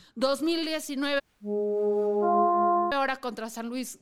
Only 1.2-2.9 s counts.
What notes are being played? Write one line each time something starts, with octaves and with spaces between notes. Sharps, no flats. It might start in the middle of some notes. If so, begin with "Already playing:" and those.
G#3
F4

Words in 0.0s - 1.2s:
2019